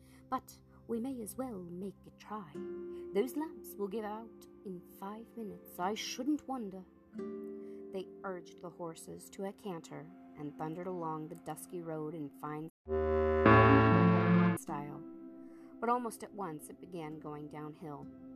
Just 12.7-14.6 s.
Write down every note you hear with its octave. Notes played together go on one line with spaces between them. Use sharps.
D#2
A2 C#4
F3